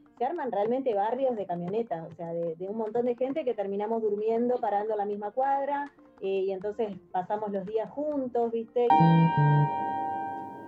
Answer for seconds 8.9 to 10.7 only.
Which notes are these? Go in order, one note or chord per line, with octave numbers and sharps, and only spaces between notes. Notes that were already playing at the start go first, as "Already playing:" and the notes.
Already playing: G5 A#5
E3
D3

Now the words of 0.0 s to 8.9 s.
se arman realmente barrios de camionetas, o sea, de, un montón de gente que terminamos durmiendo, parando la misma cuadra, eh, y entonces pasamos los días juntos, ¿viste?